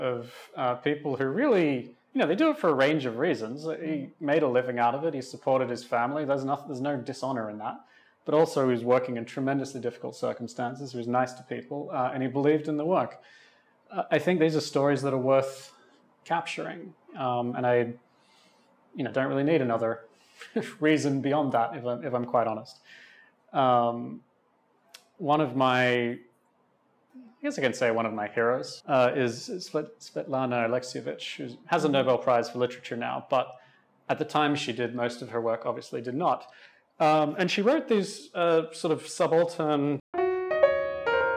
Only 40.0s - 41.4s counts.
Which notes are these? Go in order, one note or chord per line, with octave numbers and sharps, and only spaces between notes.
F4
F#4
D#5
C#5
A#4
C5
A#4